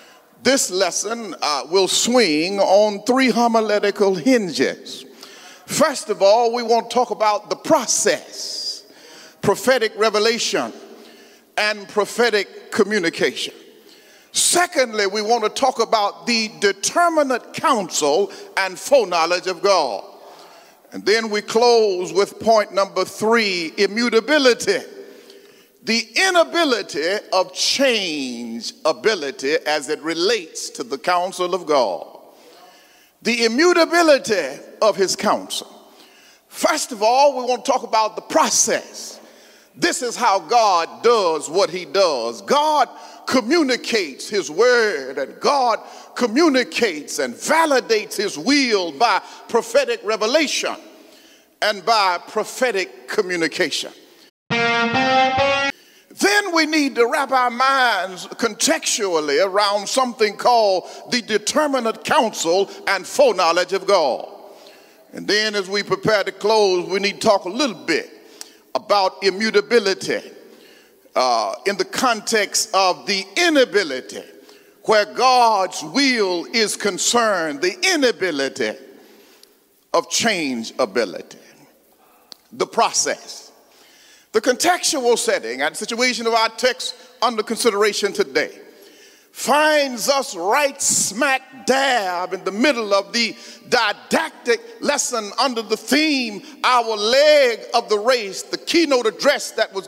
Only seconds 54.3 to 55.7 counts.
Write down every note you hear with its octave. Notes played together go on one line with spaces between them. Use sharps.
A#3
C4
C#4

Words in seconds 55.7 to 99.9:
Then we need to wrap our minds contextually around something called the determinate counsel and foreknowledge of God. And then as we prepare to close, we need to talk a little bit about immutability uh, in the context of the inability, where God's will is concerned, the inability of change ability, the process, the contextual setting and situation of our text under consideration today finds us right smack dab in the middle of the didactic lesson under the theme Our Leg of the Race, the keynote address that was